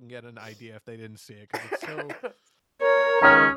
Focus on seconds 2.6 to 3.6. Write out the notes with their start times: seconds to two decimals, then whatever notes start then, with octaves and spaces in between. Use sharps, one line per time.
2.82 A#4 C#5
3.22 C#2 D#3 C#4 A#5 D#6 F6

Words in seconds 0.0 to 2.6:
can get an idea if they didn't see it, because it's so